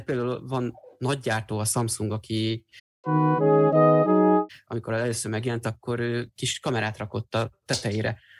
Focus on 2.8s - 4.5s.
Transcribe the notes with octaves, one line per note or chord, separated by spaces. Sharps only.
D#3 B3 F#4 B4
D#3 G#3 C#4 G#4
D#3 B3 G#4 D#5
F#3 D#4 G#4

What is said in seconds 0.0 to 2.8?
például van nagy gyártó, a Samsung, aki